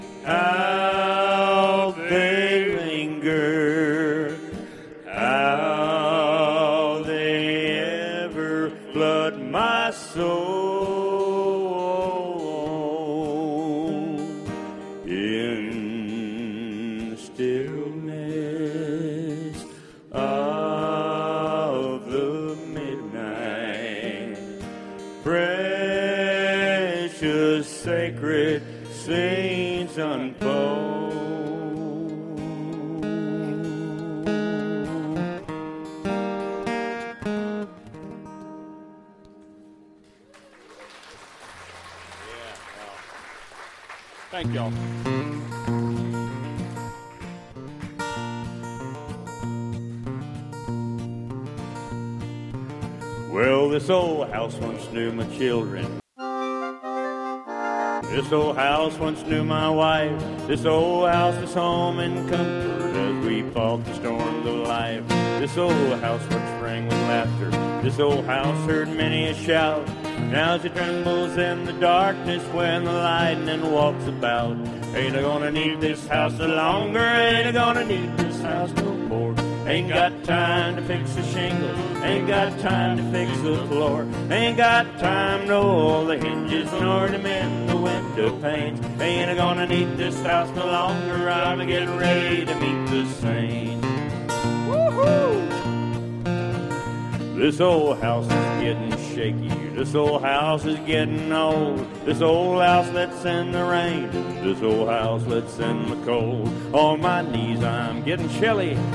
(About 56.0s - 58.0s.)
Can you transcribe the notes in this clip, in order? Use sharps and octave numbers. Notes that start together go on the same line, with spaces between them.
C4 G4 F6
D6
F5
C4 G4 D#5
C5
D5
C5
A#3 D4 F4 G#4
F5
D#5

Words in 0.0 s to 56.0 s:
how they linger, how they ever flood my soul knew my children.